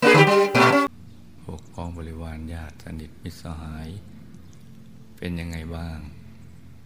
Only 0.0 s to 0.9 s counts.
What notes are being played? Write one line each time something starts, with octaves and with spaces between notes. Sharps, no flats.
A#3 D4 G#4
D3 G4
G3
A#2 A3
C#4